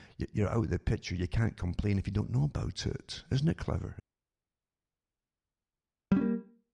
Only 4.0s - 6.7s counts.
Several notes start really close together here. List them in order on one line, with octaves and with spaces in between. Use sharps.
G3 C#4 A#3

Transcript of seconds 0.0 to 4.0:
You're out of the picture. You can't complain if you don't know about it. Isn't it clever?